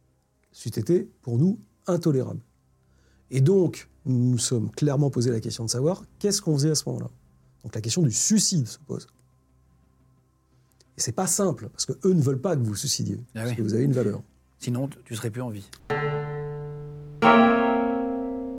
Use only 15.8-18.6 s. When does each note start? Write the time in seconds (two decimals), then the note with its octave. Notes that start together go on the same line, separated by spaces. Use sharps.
15.90 D3
17.22 A#3 C4 C#5 E5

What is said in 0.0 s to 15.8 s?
c'eût été pour nous intolérable. Et donc, nous nous sommes clairement posé la question de savoir qu'est-ce qu'on faisait à ce moment-là. Donc la question du suicide se pose. Et c'est pas simple, parce que eux ne veulent pas que vous vous suicidiez, Ah parce oui. que vous avez une valeur. Sinon, tu- tu serais plus en vie.